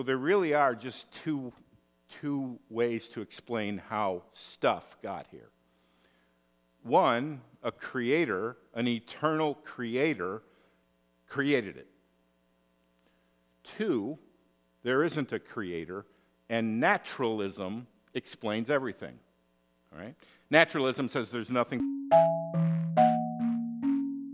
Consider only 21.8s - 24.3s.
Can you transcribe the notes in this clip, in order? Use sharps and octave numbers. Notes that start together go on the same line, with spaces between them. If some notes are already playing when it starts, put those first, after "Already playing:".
Already playing: C#4
E3 E5 G#5
E3
A#3 D#5 F#5
A#3
C#4